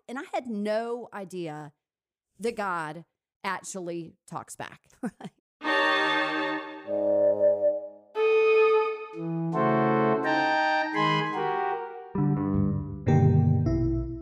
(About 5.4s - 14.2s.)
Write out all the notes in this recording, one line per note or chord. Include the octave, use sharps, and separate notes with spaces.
D#3 D#4 G4 C#5 A5
G#2 D5
A4 D#6
E3
C#3 A3 E4 F#4 A4 C5
D#4 G5 A5 A#5
D#3 G#3 G#5 B5 C6
F#4 G4 A#4
D3 G3
G2
D2 G#2
G2 B2 D3 D#3 A#3 G4
A#1 B2 E4